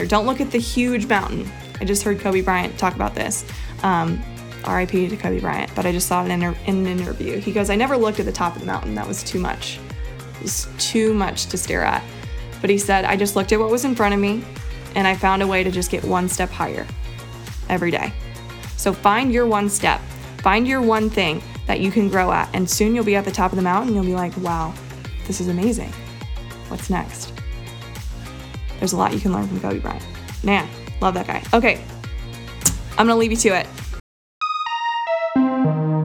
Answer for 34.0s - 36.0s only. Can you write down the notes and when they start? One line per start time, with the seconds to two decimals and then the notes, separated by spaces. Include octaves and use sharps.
34.41 D#6
34.66 A#5
35.07 E5
35.36 C4
35.64 D#3